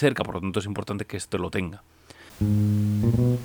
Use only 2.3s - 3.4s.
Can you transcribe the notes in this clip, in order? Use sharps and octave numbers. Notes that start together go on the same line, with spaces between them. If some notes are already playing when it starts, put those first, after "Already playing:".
G#2
A#2
A#2
B2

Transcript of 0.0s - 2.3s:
cerca, por lo tanto es importante que esto lo tenga.